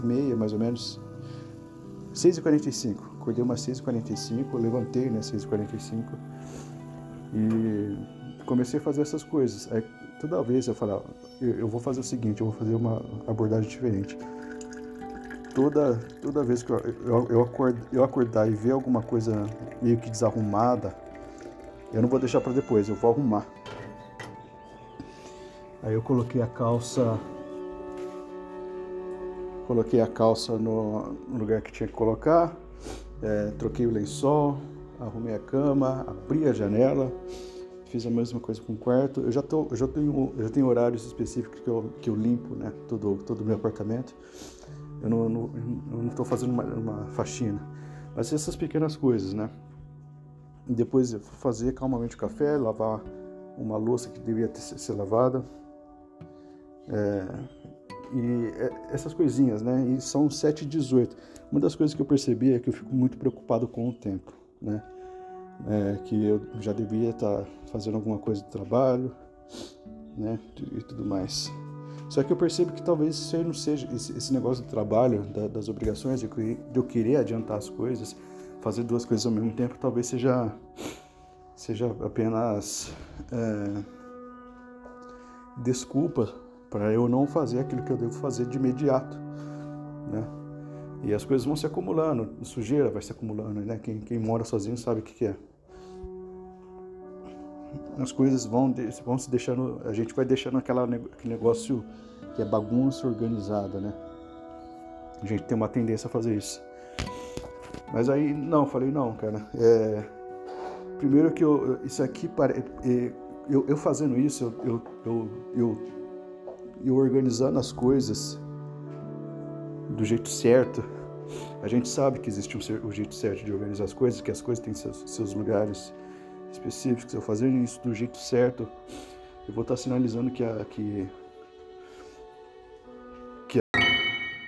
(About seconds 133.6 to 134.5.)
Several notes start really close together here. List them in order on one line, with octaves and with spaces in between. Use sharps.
A#6 C#7 F#7